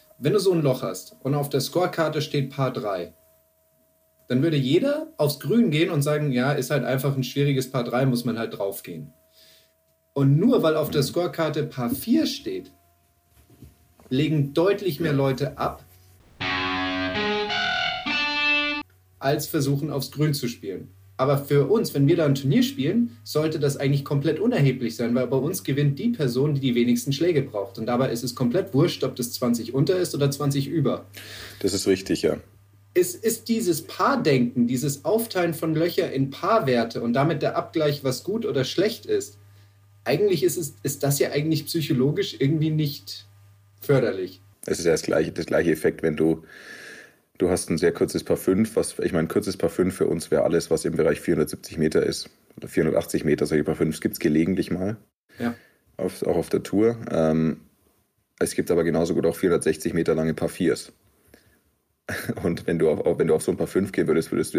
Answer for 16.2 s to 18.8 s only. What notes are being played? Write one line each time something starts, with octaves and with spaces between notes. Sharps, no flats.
F#2
G#3
F5 F#5
D4 A5